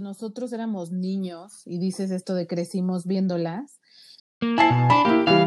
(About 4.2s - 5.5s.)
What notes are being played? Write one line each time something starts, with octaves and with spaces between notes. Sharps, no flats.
A#3
E4 G#5 A5 C7
B2
D4 B5
A#3 E4 G4
E3 G3 F5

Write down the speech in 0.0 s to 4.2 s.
nosotros éramos niños y dices esto de crecimos viéndolas,